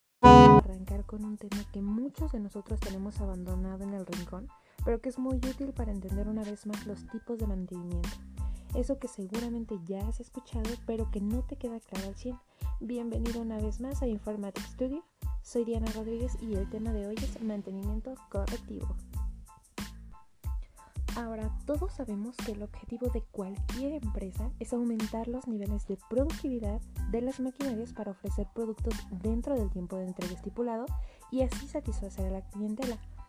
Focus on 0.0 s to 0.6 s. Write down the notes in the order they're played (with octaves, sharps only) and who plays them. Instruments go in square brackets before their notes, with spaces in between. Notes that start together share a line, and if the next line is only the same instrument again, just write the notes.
[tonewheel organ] D#2 C#3 G#3 [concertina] B3 B4